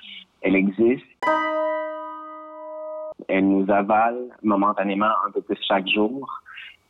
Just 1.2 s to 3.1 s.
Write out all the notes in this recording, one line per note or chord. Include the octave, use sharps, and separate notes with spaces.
D#4 B5